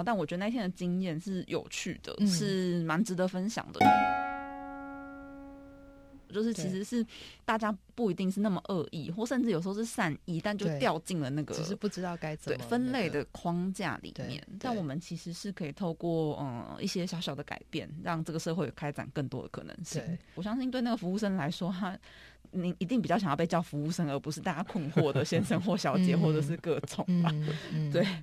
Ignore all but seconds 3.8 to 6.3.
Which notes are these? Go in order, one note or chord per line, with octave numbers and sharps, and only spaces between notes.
C#4 F#5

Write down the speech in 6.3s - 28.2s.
就是其实是大家不一定是那么恶意，或甚至有时候是善意，但就掉进了那个只是不知道该怎么分类的框架里面。但我们其实是可以透过。嗯，一些小小的改变，让这个社会开展更多的可能性。我相信对那个服务生来说，他你一定比较想要被叫服务生，而不是大家困惑的先生或小姐，或者是各种吧。对，